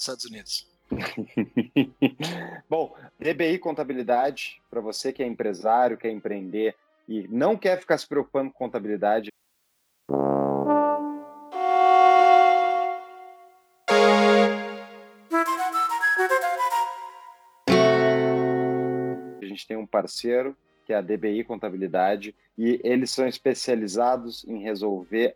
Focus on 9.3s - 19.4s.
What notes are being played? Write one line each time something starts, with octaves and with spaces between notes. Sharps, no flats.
C#2
D4
F#4 F5
G#3 G#4 A#4 C#5 F5
E4
C6
F#5
E6
A#5
G#6
F#4
C5
F5
B5
A#5
C3 A3 F#4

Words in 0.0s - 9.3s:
Estados Unidos. Bom, DBI Contabilidade, para você que é empresário, quer empreender e não quer ficar se preocupando com contabilidade,